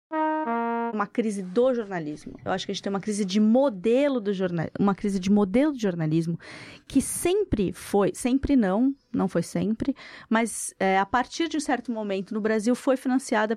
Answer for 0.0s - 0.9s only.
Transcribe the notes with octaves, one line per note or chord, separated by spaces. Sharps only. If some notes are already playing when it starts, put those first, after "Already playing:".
D#4
A#3